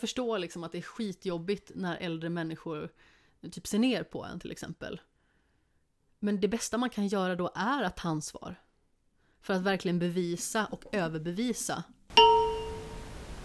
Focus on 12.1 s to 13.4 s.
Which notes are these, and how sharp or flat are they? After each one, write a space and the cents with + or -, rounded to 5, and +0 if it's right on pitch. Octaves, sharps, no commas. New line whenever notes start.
A4 +0 A#5 +0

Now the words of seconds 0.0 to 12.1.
förstår liksom att det är skitjobbigt när äldre människor typ ser ner på en till exempel. Men det bästa man kan göra då är att ta ansvar. För att verkligen bevisa och överbevisa.